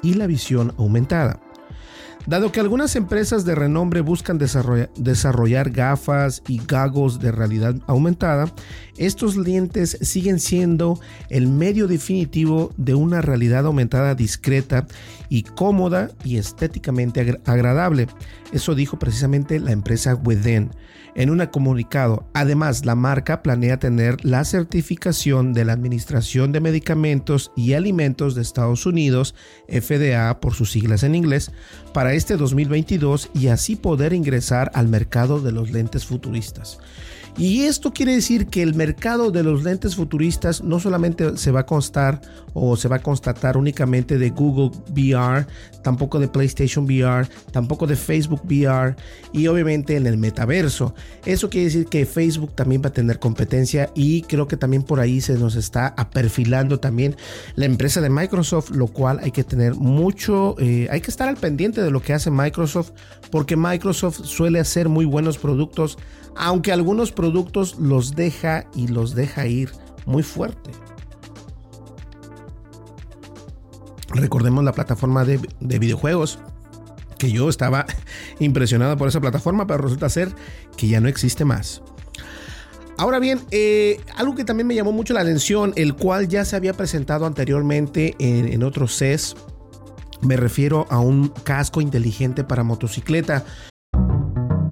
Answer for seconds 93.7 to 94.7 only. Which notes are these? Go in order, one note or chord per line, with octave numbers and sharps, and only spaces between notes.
C2 B2 F#3
F#2 A#2 D3
F#1
B2
F#2 D#3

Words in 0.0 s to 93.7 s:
y la visión aumentada. Dado que algunas empresas de renombre buscan desarrollar, gafas y gagos de realidad aumentada, estos lentes siguen siendo el medio definitivo de una realidad aumentada discreta y cómoda y estéticamente agradable. Eso dijo precisamente la empresa Within en un comunicado. Además, la marca planea tener la certificación de la Administración de Medicamentos y Alimentos de Estados Unidos, FDA por sus siglas en inglés, para este 2022 y así poder ingresar al mercado de los lentes futuristas. Y esto quiere decir que el mercado de los lentes futuristas no solamente se va a constar o se va a constatar únicamente de Google VR, tampoco de PlayStation VR, tampoco de Facebook VR y obviamente en el metaverso. Eso quiere decir que Facebook también va a tener competencia y creo que también por ahí se nos está aperfilando también la empresa de Microsoft, lo cual hay que tener mucho, eh, hay que estar al pendiente de lo que hace Microsoft porque Microsoft suele hacer muy buenos productos, aunque algunos productos los deja y los deja ir muy fuerte. Recordemos la plataforma de, de videojuegos que yo estaba impresionado por esa plataforma, pero resulta ser que ya no existe más. Ahora bien, eh, algo que también me llamó mucho la atención, el cual ya se había presentado anteriormente en, en otros CES, me refiero a un casco inteligente para motocicleta.